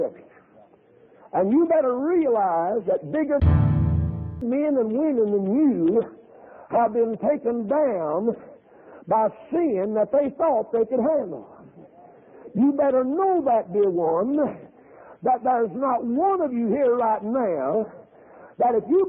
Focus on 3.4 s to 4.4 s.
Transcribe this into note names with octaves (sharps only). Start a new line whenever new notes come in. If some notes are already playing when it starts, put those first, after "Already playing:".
E2 A2 D3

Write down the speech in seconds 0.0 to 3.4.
of it. And you better realize that bigger